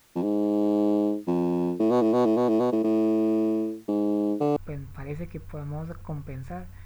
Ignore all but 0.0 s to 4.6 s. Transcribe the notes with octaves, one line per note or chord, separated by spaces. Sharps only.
F2
G#2
F2
A2
B2
A2
B2
A2
B2
A2
B2
A2
A2
G#2
D3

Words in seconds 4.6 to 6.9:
parece que podemos compensar